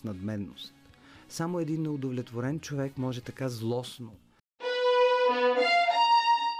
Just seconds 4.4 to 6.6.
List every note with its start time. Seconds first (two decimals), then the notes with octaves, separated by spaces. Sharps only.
4.62 B4
5.30 B3
5.60 F5
5.90 A#5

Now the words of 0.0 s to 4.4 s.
с надменност. Само един неудовлетворен човек може така злостно